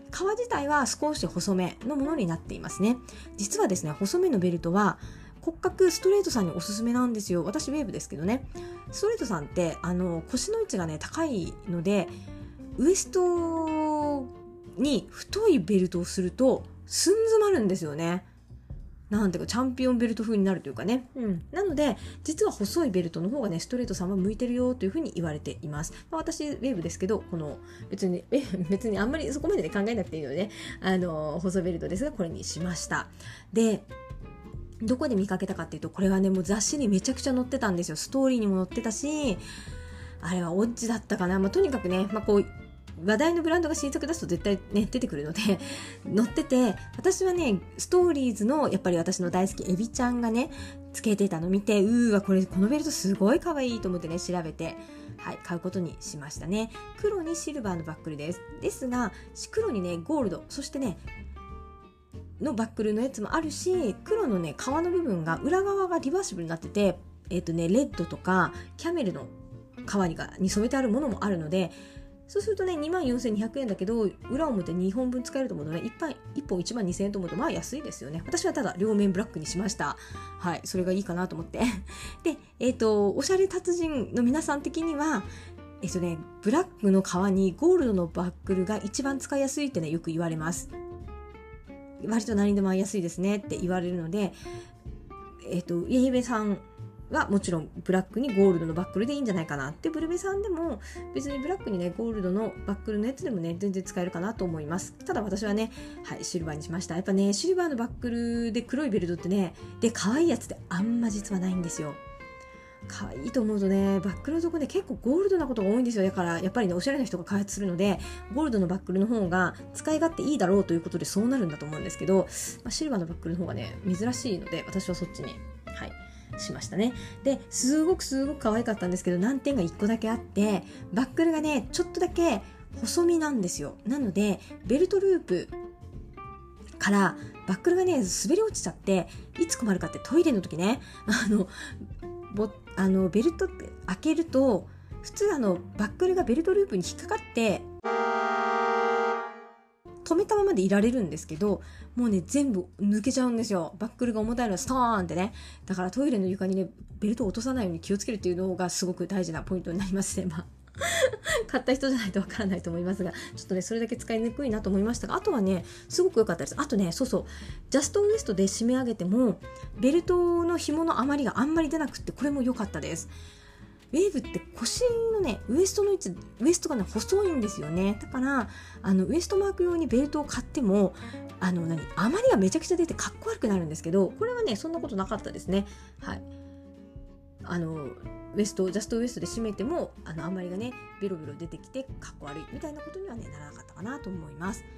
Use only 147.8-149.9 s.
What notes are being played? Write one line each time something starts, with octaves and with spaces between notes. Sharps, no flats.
A3 A#3 G4 G#4 A#4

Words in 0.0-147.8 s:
皮自体は少し細めのものになっていますね。実はですね、細めのベルトは、骨格ストレートさんにおすすめなんですよ。私ウェーブですけどね。ストレートさんって、あの、腰の位置がね、高いので、ウエストに太いベルトをすると、すん詰まるんですよね。なんていうか、チャンピオンベルト風になるというかね。うん。なので、実は細いベルトの方がね、ストレートさんは向いてるよというふうに言われています。まあ、私、ウェーブですけど、この、別に、え、別にあんまりそこまでね、考えなくていいのでね、あの、細いベルトですが、これにしました。で、どこで見かけたかっていうと、これはね、もう雑誌にめちゃくちゃ載ってたんですよ。ストーリーにも載ってたし、あれはオッジだったかな。まあ、とにかくね、まあ、こう、話題のブランドが新作出すと絶対ね、出てくるので載ってて、私はね、ストーリーズの、やっぱり私の大好きエビちゃんがね、つけてたの見て、うーわ、これ、このベルトすごい可愛いと思ってね、調べて、はい、買うことにしましたね。黒にシルバーのバックルです。ですが、黒にね、ゴールド、そしてね、のバックルのやつもあるし、黒のね、皮の部分が、裏側がリバーシブルになってて、えっ、ー、とね、レッドとか、キャメルの皮にに染めてあるものもあるので、そうするとね、24,200円だけど、裏表2本分使えると思うので、ね、1, 本1本1万2000円と思うと、まあ安いですよね。私はただ両面ブラックにしました。はい、それがいいかなと思って。で、えっ、ー、と、おしゃれ達人の皆さん的には、えっ、ー、とね、ブラックの皮にゴールドのバックルが一番使いやすいってね、よく言われます。割と何でも合いやすいですねって言われるので、えっ、と、イエベさんはもちろんブラックにゴールドのバックルでいいんじゃないかなってブルベさんでも別にブラックにねゴールドのバックルのやつでもね全然使えるかなと思います。ただ私はねはいシルバーにしました。やっぱねシルバーのバックルで黒いベルトってねで可愛いやつってあんま実はないんですよ。可愛いと思うとね、バックルのとこね、結構ゴールドなことが多いんですよ。だから、やっぱりね、おしゃれな人が開発するので、ゴールドのバックルの方が使い勝手いいだろうということでそうなるんだと思うんですけど、まあ、シルバーのバックルの方がね、珍しいので、私はそっちに、はい、しましたね。で、すごくすごく可愛かったんですけど、難点が1個だけあって、バックルがね、ちょっとだけ細身なんですよ。なので、ベルトループからバックルがね、滑り落ちちゃって、いつ困るかってトイレの時ね、あの、ぼあのベルトって開けると、普通あの、バックルがベルトループに引っかかって、